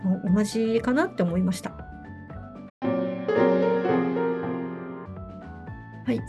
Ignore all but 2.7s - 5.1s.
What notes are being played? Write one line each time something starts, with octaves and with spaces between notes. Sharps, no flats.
A#2 F#3 C4
G#4
A#2 F#3 C4 A#4
A#4
F#4
C3 F3 C4 G#4
A#4
C3 F3 C4